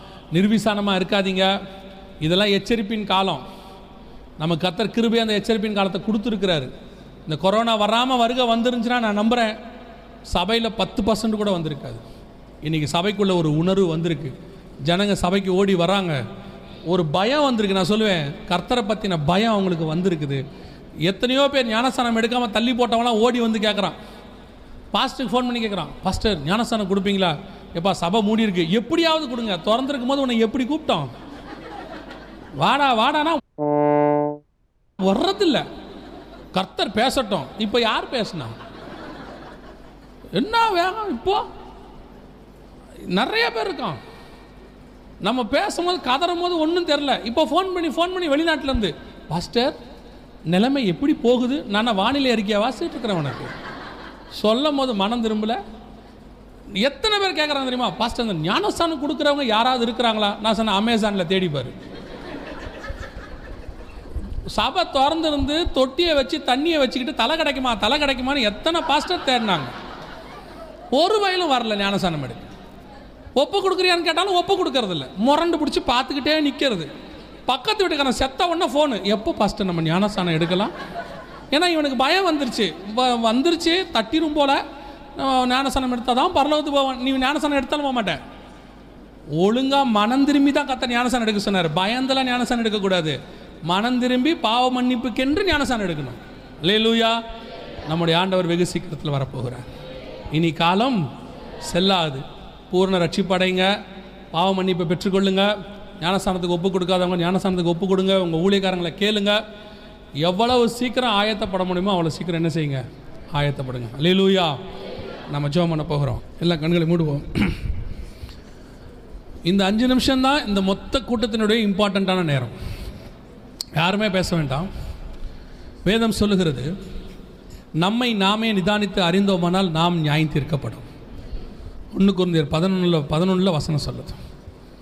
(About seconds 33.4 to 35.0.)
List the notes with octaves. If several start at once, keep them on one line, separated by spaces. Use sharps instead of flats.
D3